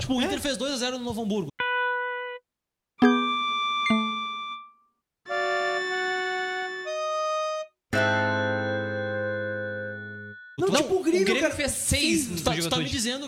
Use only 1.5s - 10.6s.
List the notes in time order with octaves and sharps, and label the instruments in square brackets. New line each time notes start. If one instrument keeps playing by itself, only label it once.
[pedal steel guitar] B4
[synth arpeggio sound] B3 G#4 G6 [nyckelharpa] D6
[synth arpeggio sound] A3 C7
[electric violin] F#4 A6 [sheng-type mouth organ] D5 F5
[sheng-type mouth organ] F#5
D#5 D#6
[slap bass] G#2 [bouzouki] C4 E4 A4 [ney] C5 [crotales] F#6 A6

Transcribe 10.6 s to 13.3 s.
Não, Tu- tipo, o Grêmio, cara, fez seis tu, no tá, tu tá me dizendo